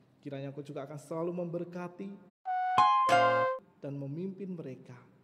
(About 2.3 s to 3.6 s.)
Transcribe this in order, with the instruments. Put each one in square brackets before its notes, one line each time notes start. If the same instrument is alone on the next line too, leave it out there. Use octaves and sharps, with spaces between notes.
[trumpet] F#5
[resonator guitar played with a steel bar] G#5 [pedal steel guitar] C6
[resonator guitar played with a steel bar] A#2 C#4 F5 [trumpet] C5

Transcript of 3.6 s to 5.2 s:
dan memimpin mereka,